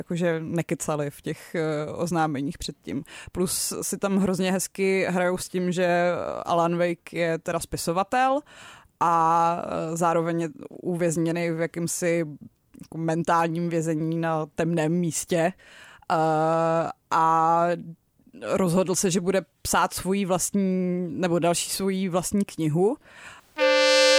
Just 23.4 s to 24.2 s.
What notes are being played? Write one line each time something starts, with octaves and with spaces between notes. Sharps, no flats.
D4 C5